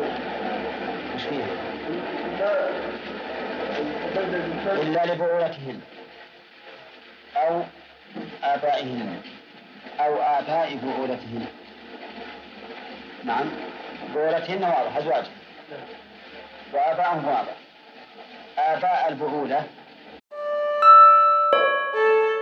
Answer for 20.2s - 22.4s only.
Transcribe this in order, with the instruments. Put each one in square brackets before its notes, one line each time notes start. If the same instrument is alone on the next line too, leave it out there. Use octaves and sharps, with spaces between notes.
[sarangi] D5
[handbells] E6
C#5
[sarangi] A4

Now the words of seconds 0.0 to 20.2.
مش فيها؟ إلا لبعولتهن أو آبائهن. أو آباء بعولتهن نعم. بعولتهن واضح أزواج. وآباءهم واضح. آباء البعولة